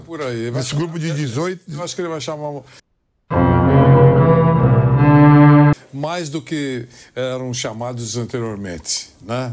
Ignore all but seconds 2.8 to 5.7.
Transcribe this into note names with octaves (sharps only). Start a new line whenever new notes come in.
B1 F2
F1 C#3
E3
C2 A#2
D3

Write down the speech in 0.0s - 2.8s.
Por aí. Vai Esse grupo de 18. Eu acho que ele vai chamar